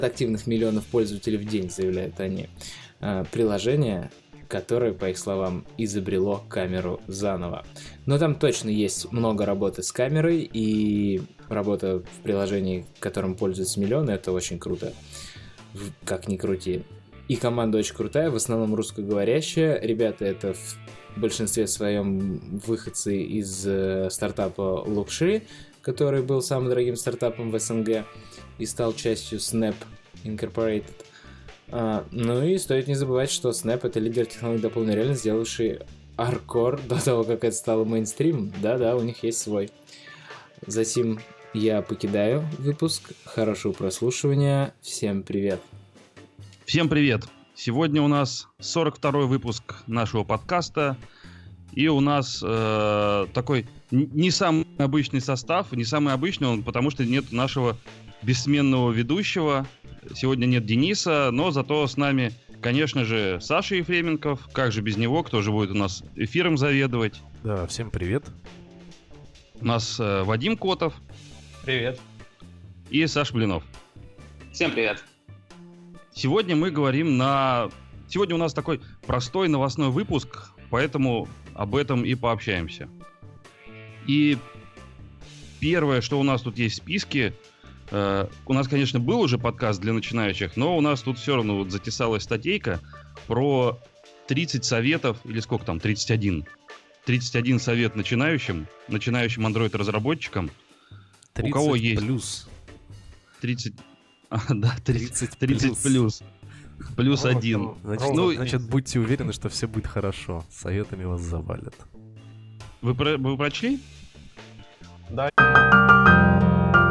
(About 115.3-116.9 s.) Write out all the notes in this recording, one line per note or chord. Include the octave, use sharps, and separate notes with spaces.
C2 D#6 G6
D#6 G6
G3 D6 F6
D6 F6
F2 D#6 G6
F2
F4 D6 F6